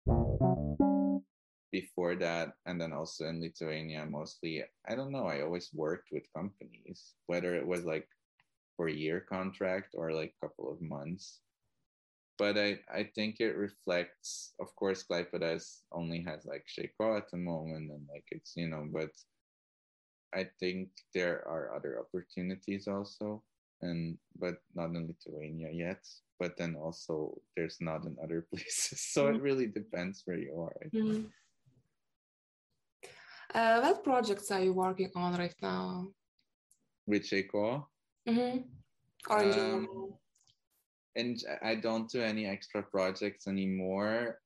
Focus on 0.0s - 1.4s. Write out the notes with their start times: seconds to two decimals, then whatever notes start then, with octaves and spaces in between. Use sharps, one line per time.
0.07 G#1 D2 A#2
0.24 G1 C2
0.41 C3 F#3
0.57 D2
0.80 G3 C#4